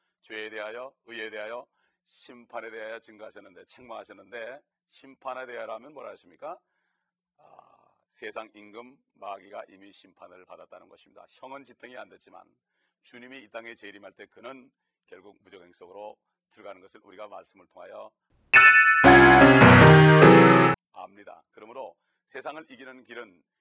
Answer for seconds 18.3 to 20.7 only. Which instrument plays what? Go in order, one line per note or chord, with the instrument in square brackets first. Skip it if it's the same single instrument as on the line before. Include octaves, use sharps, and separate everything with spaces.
[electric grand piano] E6 F#6 A6 C#7 D#7 E7
C2 C#4 F4 F#5 G#6
C3 C#4 D#5
A1 F#2 B2
D#3 D#4 G4
C3 E3 F#3 G#4 A4